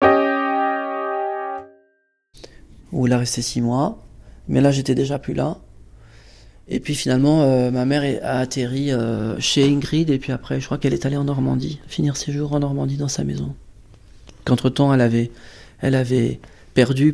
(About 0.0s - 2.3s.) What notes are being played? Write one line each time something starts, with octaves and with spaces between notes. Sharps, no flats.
C#4 G4 D#5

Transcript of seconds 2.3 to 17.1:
où il a resté six mois. Mais là, j'étais déjà plus là. Et puis finalement, euh, ma mère a atterri euh, chez Ingrid, et puis après, je crois qu'elle est allée en Normandie, finir ses jours en Normandie dans sa maison. Qu'entre-temps, elle avait, elle avait perdu,